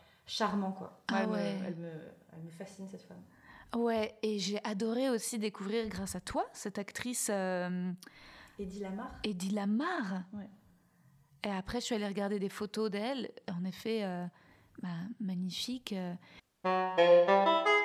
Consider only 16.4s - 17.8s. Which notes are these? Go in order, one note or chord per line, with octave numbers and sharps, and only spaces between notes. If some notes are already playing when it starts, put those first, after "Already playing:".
F#3
F3
G3
E4
G#4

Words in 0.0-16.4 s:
charmant, quoi. Ah elle, me- ouais. elle me, elle me fascine, cette femme. Ouais, et j'ai adoré aussi découvrir, grâce à toi, cette actrice euh, Eddie Lamar Eddie Lamar. Ouais. Et après, je suis allée regarder des photos d'elle. En effet, euh, bah, magnifique.